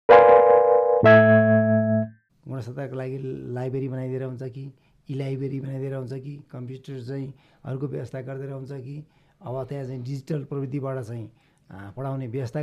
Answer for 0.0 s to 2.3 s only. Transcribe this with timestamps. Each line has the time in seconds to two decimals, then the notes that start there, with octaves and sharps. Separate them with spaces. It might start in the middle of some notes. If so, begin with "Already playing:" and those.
0.09 A#4 B4 D5 F5 G#5 C6
1.03 A2 A3 E5 G#6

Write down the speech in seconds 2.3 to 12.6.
गुणस्तरताको लागि लाइब्रेरी बनाइदिएर हुन्छ कि इ लाइब्रेरी बनाइदिएर हुन्छ कि कम्प्युटर चाहिँ अरूको व्यवस्था गरिदिएर हुन्छ कि अब त्यहाँ चाहिँ डिजिटल प्रविधिबाट चाहिँ पढाउने व्यवस्था